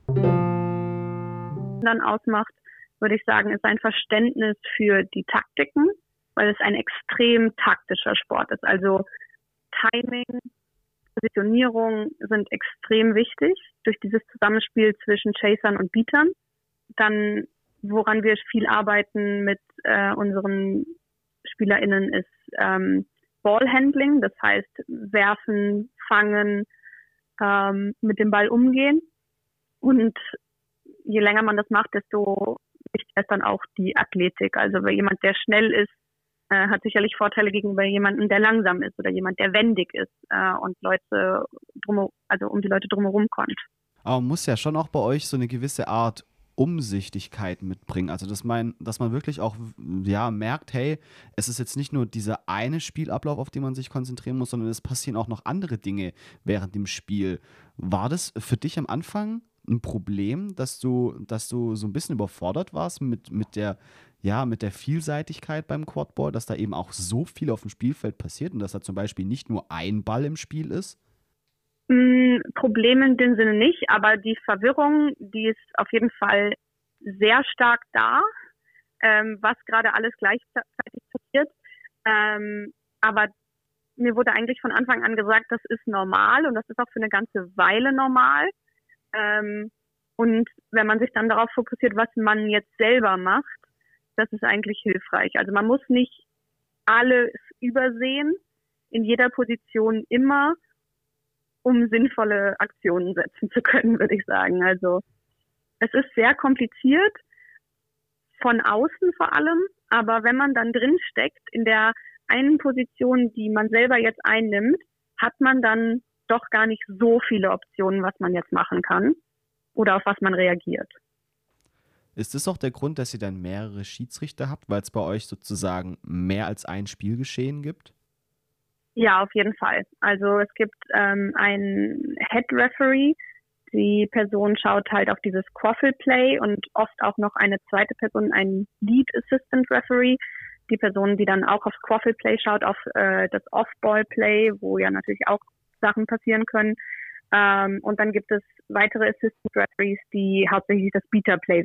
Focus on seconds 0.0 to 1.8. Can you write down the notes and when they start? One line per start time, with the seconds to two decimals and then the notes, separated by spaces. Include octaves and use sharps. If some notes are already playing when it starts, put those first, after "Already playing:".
0.09 C3
0.16 G3
0.23 C3 F3
0.38 A#2
1.50 D3
1.56 C3 G3